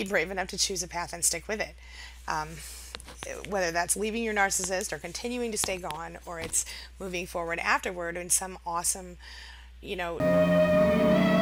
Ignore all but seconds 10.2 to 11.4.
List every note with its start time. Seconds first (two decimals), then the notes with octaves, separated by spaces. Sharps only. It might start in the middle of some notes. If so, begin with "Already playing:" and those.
Already playing: F2 C#3 F3 D#5
10.72 D#2 C#3 F#3 A3
11.11 E5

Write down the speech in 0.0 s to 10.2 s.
brave enough to choose a path and stick with it. Um, whether that's leaving your narcissist or continuing to stay gone or it's moving forward afterward in some awesome you know